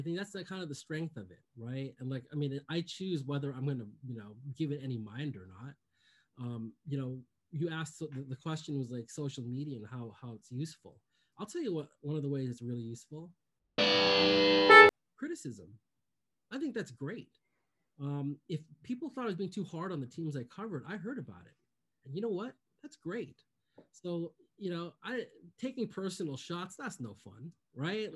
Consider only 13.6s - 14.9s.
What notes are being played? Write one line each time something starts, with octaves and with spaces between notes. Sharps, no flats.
B4 D5
G#4 A4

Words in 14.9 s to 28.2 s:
criticism. I think that's great. Um, if people thought I was being too hard on the teams I covered, I heard about it, and you know what? That's great. So you know, I taking personal shots, that's no fun, right?